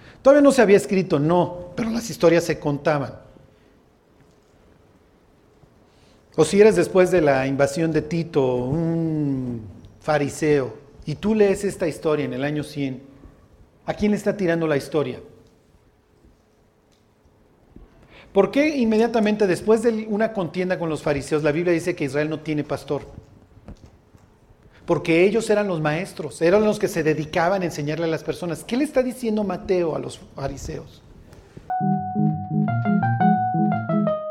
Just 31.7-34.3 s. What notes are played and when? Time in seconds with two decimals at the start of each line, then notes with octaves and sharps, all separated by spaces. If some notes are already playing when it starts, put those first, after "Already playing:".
Already playing: F#5
31.81 D#3 G3
31.99 G2
32.15 D#3 G#3
32.33 G2
32.51 D#3 G#3
32.68 A#2 F5
32.85 F3 G#3 F5
33.02 A#2 G5
33.20 F3 G#3 F#5
33.37 A2
33.54 E3 G#3
33.72 A2 F5
33.89 E3 G#3 E5
34.07 D#5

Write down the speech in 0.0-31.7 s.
todavía no se había escrito, no, pero las historias se contaban. O si eres después de la invasión de Tito, un fariseo, y tú lees esta historia en el año 100, ¿a quién le está tirando la historia? ¿Por qué inmediatamente después de una contienda con los fariseos la Biblia dice que Israel no tiene pastor? Porque ellos eran los maestros, eran los que se dedicaban a enseñarle a las personas. ¿Qué le está diciendo Mateo a los fariseos?